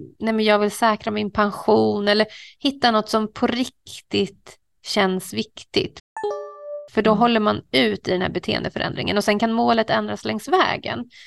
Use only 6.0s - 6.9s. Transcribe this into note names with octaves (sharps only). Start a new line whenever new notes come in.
A5
G#4
D5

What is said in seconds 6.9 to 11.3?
För då mm. håller man ut i den här beteendeförändringen och sen kan målet ändras längs vägen.